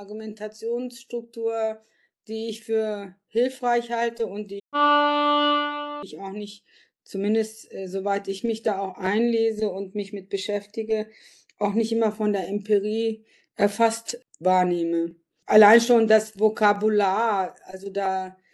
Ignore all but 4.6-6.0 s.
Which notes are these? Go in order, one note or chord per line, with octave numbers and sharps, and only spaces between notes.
D4